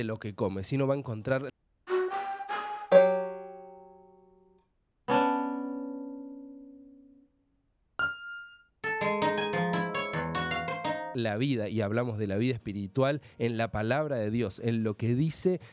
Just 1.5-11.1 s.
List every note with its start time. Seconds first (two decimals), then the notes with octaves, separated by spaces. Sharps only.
1.89 F#4
2.10 G5
2.49 G#5
2.92 F#3 G4 C#5
5.08 B3 C#4 D4
7.99 F6
8.84 A4
9.01 G#3
9.22 D#4
9.38 G#5
9.53 F3
9.73 E4
9.94 C#5
10.13 E2
10.35 F#4
10.51 F5
10.68 C5
10.84 D#4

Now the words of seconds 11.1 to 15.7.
la vida, y hablamos de la vida espiritual en la palabra de Dios, en lo que dice